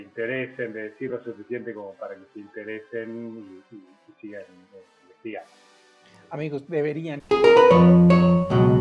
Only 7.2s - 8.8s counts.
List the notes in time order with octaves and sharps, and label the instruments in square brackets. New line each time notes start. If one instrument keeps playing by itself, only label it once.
[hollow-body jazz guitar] G#4
A#4
B4
F2 F3 C#5
C#5
C#2 B2 F#3